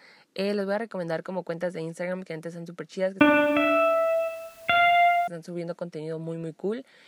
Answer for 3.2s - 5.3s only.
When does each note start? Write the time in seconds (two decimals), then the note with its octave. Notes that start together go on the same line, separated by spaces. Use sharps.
3.21 D4
3.57 E5
4.69 F5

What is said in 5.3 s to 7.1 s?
están subiendo contenido muy, muy cool.